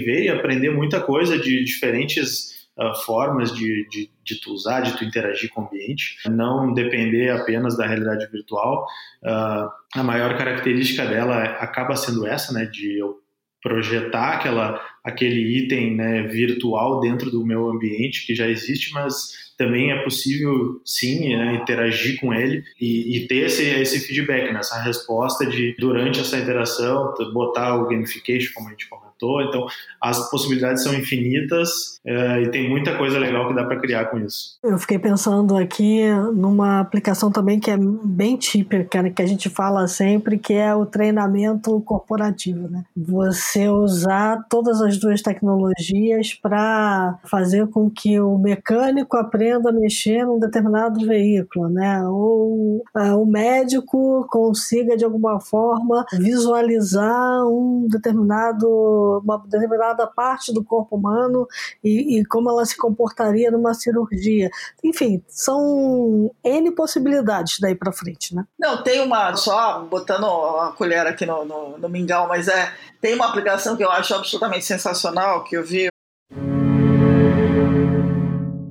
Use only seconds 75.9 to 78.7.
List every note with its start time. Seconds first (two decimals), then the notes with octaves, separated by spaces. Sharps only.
76.33 G1 F2 C#3 A3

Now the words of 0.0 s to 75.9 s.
ver e aprender muita coisa de diferentes Uh, formas de, de, de, tu usar, de tu interagir com o ambiente, não depender apenas da realidade virtual. Uh, a maior característica dela acaba sendo essa, né, de eu projetar aquela, aquele item né, virtual dentro do meu ambiente que já existe, mas também é possível sim né, interagir com ele e, e, ter esse, esse feedback, né, essa resposta de durante essa interação botar o gamification como a gente comentou então, as possibilidades são infinitas é, e tem muita coisa legal que dá para criar com isso. Eu fiquei pensando aqui numa aplicação também que é bem típica, né, que a gente fala sempre, que é o treinamento corporativo. Né? Você usar todas as duas tecnologias para fazer com que o mecânico aprenda a mexer num determinado veículo, né? ou uh, o médico consiga, de alguma forma, visualizar um determinado uma determinada parte do corpo humano e, e como ela se comportaria numa cirurgia. Enfim, são N possibilidades daí para frente, né? Não, tem uma, só botando a colher aqui no, no, no mingau, mas é, tem uma aplicação que eu acho absolutamente sensacional, que eu vi